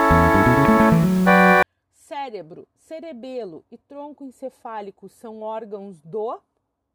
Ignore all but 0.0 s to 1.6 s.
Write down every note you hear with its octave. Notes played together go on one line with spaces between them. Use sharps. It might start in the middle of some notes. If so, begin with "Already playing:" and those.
Already playing: C#4 E4 A4 C#5
E2
G2
B2
C#3
A3
A3
E3
F#3
F#4 B4 D5 G5